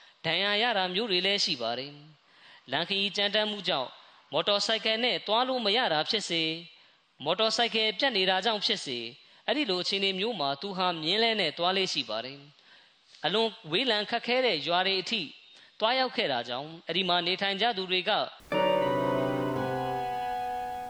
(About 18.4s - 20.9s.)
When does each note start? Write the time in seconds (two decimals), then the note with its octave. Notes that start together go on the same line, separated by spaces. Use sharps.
18.52 D3 F#3 D#4 B4 D5 A#5
18.82 C3 B5
19.56 B3 B4 G#5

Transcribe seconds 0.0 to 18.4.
ဒဏ်ရာရတာမျိုးတွေလည်းရှိပါတယ်လန်ခီကြမ်းတမ်းမှုကြောင့်မော်တော်ဆိုင်ကယ်နဲ့သွားလို့မရတာဖြစ်စေမော်တော်ဆိုင်ကယ်ပြတ်နေတာကြောင့်ဖြစ်စေအဲ့ဒီလိုအခြေအနေမျိုးမှာသူဟာမြင်းလဲနဲ့သွားလေးရှိပါတယ်အလွန်ဝေးလံခက်ခဲတဲ့ရွာတွေအထိသွားရောက်ခဲ့တာကြောင့်အဲ့ဒီမှာနေထိုင်ကြသူတွေက